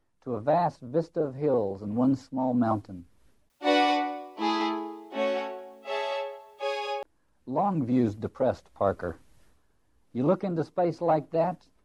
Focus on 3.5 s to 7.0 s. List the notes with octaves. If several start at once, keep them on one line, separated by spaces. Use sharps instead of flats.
D4 F#4 B4 D5 F#5
A3 E4 G#4
A3 C#4 F#4 C#5
G#4 C#5 E5 A5
G#4 C#5 G#5